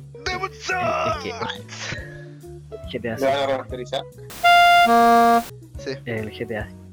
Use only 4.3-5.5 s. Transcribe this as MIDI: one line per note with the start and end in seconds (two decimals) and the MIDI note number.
4.44 4.85 77
4.86 5.38 58